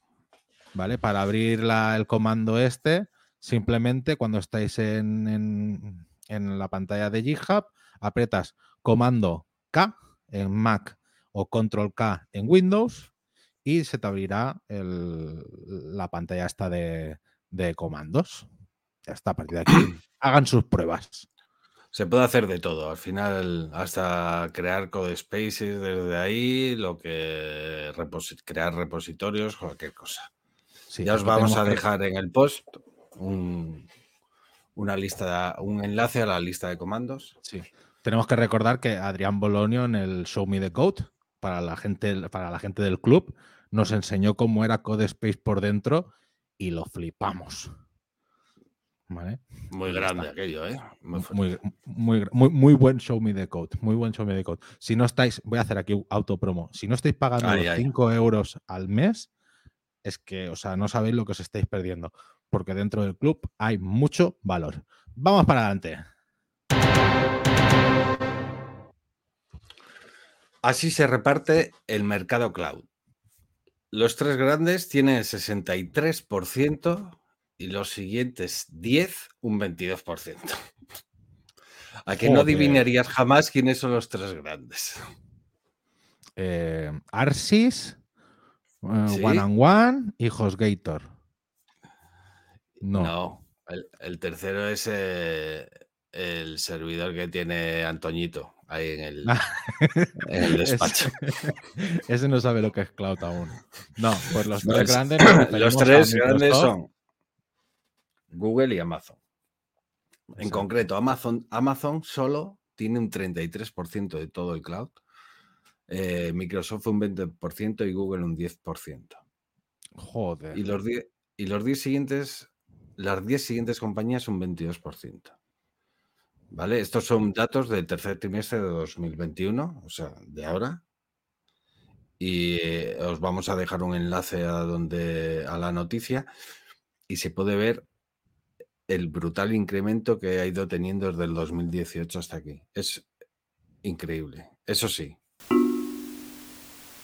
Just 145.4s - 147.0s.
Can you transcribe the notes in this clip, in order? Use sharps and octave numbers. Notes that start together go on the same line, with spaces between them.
B3 D4 F4 F#4